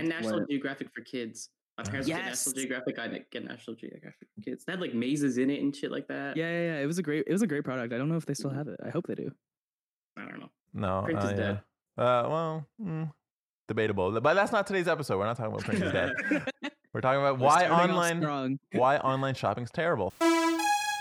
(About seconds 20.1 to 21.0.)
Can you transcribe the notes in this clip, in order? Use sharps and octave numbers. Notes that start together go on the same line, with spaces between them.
E4
G#5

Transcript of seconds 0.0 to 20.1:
and National Geographic for kids. My parents would get National Geographic. I didn't get National Geographic for kids. They had like mazes in it and shit like that. Yeah, yeah, yeah. It was a great. It was a great product. I don't know if they still have it. I hope they do. I don't know. No, Print uh, is yeah. dead. Uh, well, mm, debatable. But that's not today's episode. We're not talking about print is dead. We're talking about We're why online why online shopping's terrible.